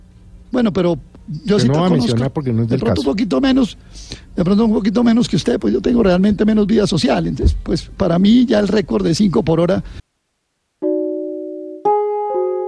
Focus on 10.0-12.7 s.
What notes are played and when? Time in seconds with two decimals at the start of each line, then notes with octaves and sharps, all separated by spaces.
10.82 D#4 F#4 D5
11.85 G#4
12.30 F#4 C5